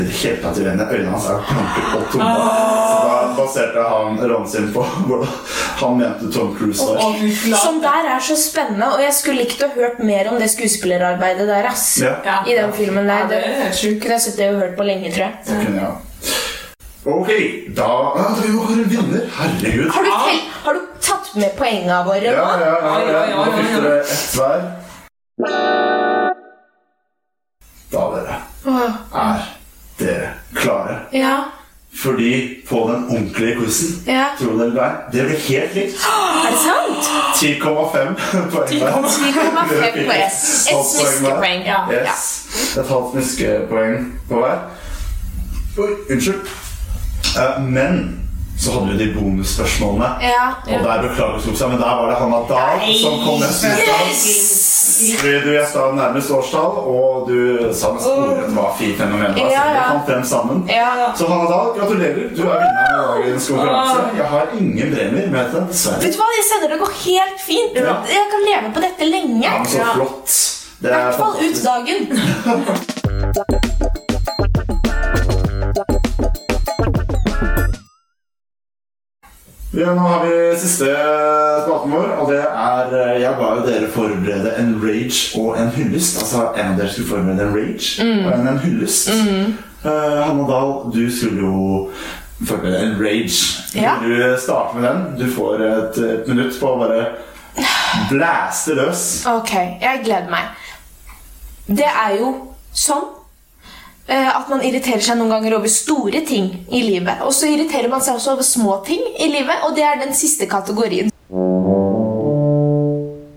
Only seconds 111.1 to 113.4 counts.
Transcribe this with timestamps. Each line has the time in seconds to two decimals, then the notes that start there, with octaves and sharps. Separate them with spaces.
111.32 F#2
111.62 G2
111.91 A2
112.21 D3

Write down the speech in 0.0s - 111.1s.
i det hele tatt i øynene. Øynene hans er blanke og tomme. Så da baserte han rollen sin på hvordan han mente Tom Cruise var. Oh. Som der er så spennende, og jeg skulle likt å hørt mer om det skuespillerarbeidet der. ass Ja. Ja. I den filmen der. Ja, det er helt sjukt. kunne jeg sittet og hørt på lenge, tror jeg. Det kunne jeg. Ok, da ja, Vi må være venner. vinner. Herregud. Har du, tel har du tatt med poengene våre Ja, nå? ja, ja. ja. ja, ja, oi, Nå fikk dere ett hver. Da, dere, er dere klare. Ja. Fordi på den ordentlige quizen ja. Tro det eller ei, det ble helt likt. Er det sant? 10,5 poeng hver. 10,5 poeng. Et smiskepoeng. Ja. Yes. Et halvt smiskepoeng på hver. Oi, unnskyld. Uh, men så hadde vi de bonusspørsmålene. Ja. Og der beklager Soksa, men der var det Hanna Dahl som kom med ut av. Fordi du gjetta nærmest årstall, og du sa med sporet hva FI-fenomenet var. Ja, ja. fant dem sammen. Ja. Så Hanna Dahl, gratulerer. Du er vinner av dagens konkurranse. Jeg har ingen premier med til dessverre. Vet du hva, jeg sender det går helt fint. Ja. Jeg kan leve på dette lenge. Ja, men så flott. Det er hvert fall ut dagen. Ja, nå har vi siste spalten vår, og det er eh, Jeg ba jo dere forberede en rage og en hyllest. Altså en av dere skulle forberede en rage og en en hyllest. Eh, Hanne Dahl, du skulle jo forberede en rage. Ja. Du starte med den? Du får et, et minutt på å bare Blæste løs. Ok, jeg gleder meg. Det er jo sånn at man irriterer seg noen ganger over store ting i livet. Og så irriterer man seg også over små ting i livet, og det er den siste kategorien